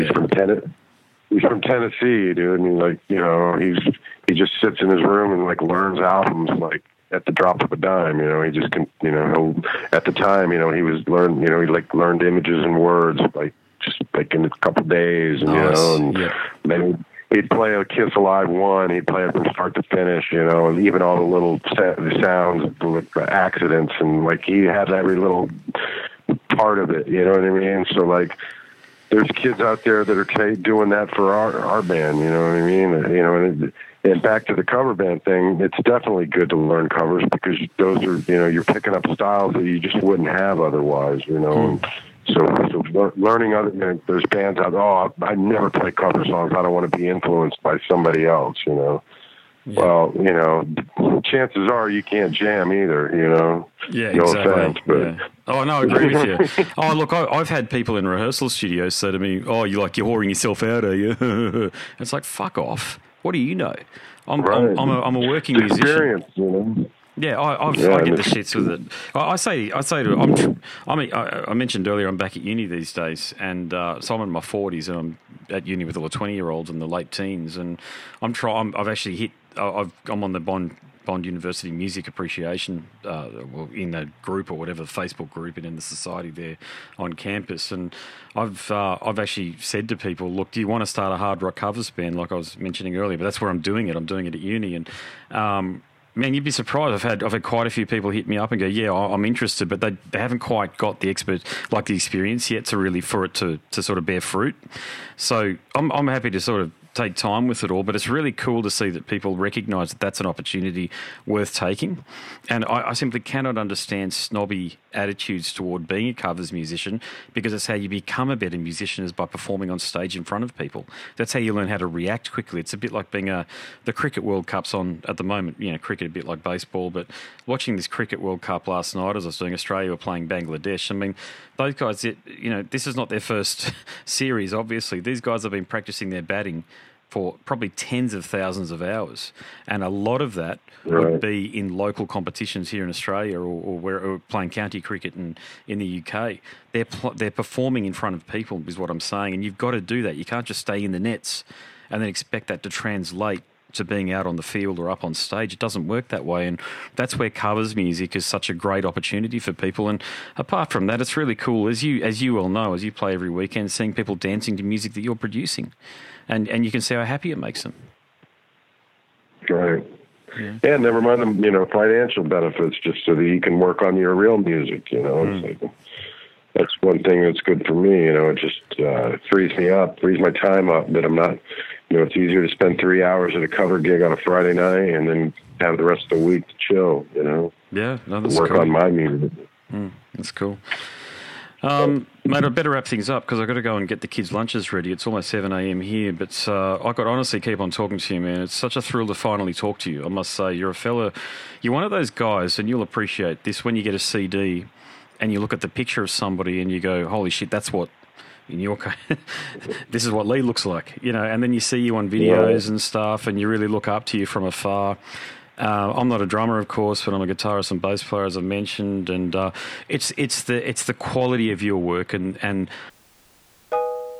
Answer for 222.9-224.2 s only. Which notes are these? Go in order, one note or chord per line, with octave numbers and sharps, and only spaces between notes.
B4 D#5 G#5 D#6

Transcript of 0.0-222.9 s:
He's from Tennessee. He's from Tennessee, dude. And like, you know, he's he just sits in his room and like learns albums like at the drop of a dime. You know, he just can. You know, at the time, you know, he was learned. You know, he like learned images and words like just like in a couple days, and nice. you know, and yeah. then he'd play a Kiss Alive one. He'd play it from start to finish. You know, and even all the little the sounds, the accidents, and like he had every little part of it. You know what I mean? So like there's kids out there that are t- doing that for our our band. You know what I mean? You know, and it, and back to the cover band thing, it's definitely good to learn covers because those are, you know, you're picking up styles that you just wouldn't have otherwise, you know. Mm. So, so learning other, you know, there's bands out. Oh, I never play cover songs. I don't want to be influenced by somebody else, you know. well, you know, chances are you can't jam either. You know. Yeah, no exactly. offense, but yeah. Oh no, I agree with you. oh look, I, I've had people in rehearsal studios say to me, "Oh, you're like you're whoring yourself out, are you?" it's like, fuck off. What do you know? I'm Right. I'm, I'm, a, I'm a working musician. you know. Yeah, I, I've, Yeah, I get the shits with it. I, I say, I say to, I'm, I mean, I, I mentioned earlier, I'm back at uni these days, and uh, so I'm in my 40s, and I'm at uni with all the 20 year olds and the late teens, and I'm trying. I've actually hit. I've, I'm on the Bond Bond University Music Appreciation, uh, in the group or whatever, Facebook group, and in the society there on campus, and I've uh, I've actually said to people, look, do you want to start a hard rock covers band, like I was mentioning earlier? But that's where I'm doing it. I'm doing it at uni, and um, Man, you'd be surprised. I've had I've had quite a few people hit me up and go, "Yeah, I'm interested," but they, they haven't quite got the expert like the experience yet to really for it to to sort of bear fruit. So I'm I'm happy to sort of take time with it all, but it's really cool to see that people recognise that that's an opportunity worth taking. And I, I simply cannot understand snobby attitudes toward being a covers musician because it's how you become a better musician is by performing on stage in front of people. That's how you learn how to react quickly. It's a bit like being a the cricket World Cup's on at the moment. You know, cricket a bit like baseball, but watching this cricket World Cup last night as I was doing Australia were playing Bangladesh. I mean, those guys, it, you know, this is not their first series. Obviously, these guys have been practicing their batting for probably tens of thousands of hours, and a lot of that would be in local competitions here in Australia or, or where or playing county cricket in, in the UK. They're pl- they're performing in front of people, is what I'm saying, and you've got to do that. You can't just stay in the nets and then expect that to translate to being out on the field or up on stage. It doesn't work that way, and that's where covers music is such a great opportunity for people. And apart from that, it's really cool, as you as you well know, as you play every weekend, seeing people dancing to music that you're producing, and and you can see how happy it makes them. Right. Yeah. never mind the you know financial benefits, just so that you can work on your real music. You know, it's like, that's one thing that's good for me. You know, it just uh, frees me up, frees my time up. That I'm not, you know, it's easier to spend three hours at a cover gig on a Friday night and then have the rest of the week to chill. You know, Yeah, no, that's work cool. on my music. That's cool. Um, mate, I better wrap things up because I've got to go and get the kids' lunches ready. It's almost 7 a.m. here, but uh, I could honestly keep on talking to you, man. It's such a thrill to finally talk to you. I must say, you're a fella, you're one of those guys, and you'll appreciate this when you get a CD and you look at the picture of somebody and you go, holy shit, that's what. In your case, this is what Lee looks like, you know, and then you see you on videos and stuff, and you really look up to you from afar. Uh, I'm not a drummer, of course, but I'm a guitarist and bass player, as I mentioned, and uh, it's it's the it's the quality of your work, and, and